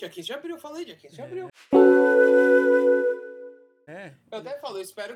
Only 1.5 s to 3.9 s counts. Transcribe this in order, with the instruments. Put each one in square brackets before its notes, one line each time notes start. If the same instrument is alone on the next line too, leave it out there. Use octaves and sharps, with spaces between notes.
[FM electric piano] C#4 F#4 A4 [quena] B4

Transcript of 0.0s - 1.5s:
dia 15 de abril, eu falei, dia 15 de abril.